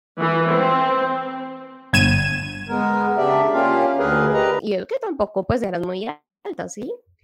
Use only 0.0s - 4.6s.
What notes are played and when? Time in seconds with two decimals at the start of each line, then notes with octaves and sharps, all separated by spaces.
0.19 E3
0.51 C4
1.93 G1 G#6 D#7 E7
2.69 G#3 B3 A#4
3.18 C#3 D4 G4 D5 E5
3.53 A#3 C#4 F4 G4 F5
3.98 D2 D3 G#4 A#4 B4
4.34 G4 B4 D#5 A#5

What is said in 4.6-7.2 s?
Y es que tampoco pues eran muy altas, ¿sí?